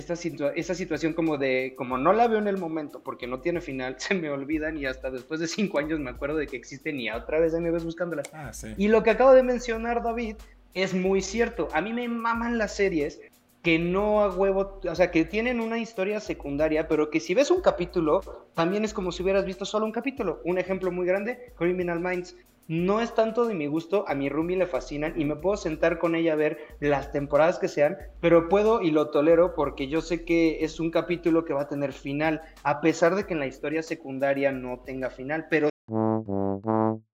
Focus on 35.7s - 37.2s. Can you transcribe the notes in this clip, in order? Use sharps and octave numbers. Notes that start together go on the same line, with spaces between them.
A2
G2
A2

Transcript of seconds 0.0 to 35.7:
esta, esta situación como de, como no la veo en el momento porque no tiene final, se me olvidan y hasta después de cinco años me acuerdo de que existen y otra vez me ves buscándola. Ah, sí. Y lo que acabo de mencionar, David, es muy cierto. A mí me maman las series que no a huevo, o sea, que tienen una historia secundaria, pero que si ves un capítulo, también es como si hubieras visto solo un capítulo. Un ejemplo muy grande, Criminal Minds. No es tanto de mi gusto, a mi Rumi le fascinan y me puedo sentar con ella a ver las temporadas que sean, pero puedo y lo tolero porque yo sé que es un capítulo que va a tener final, a pesar de que en la historia secundaria no tenga final, pero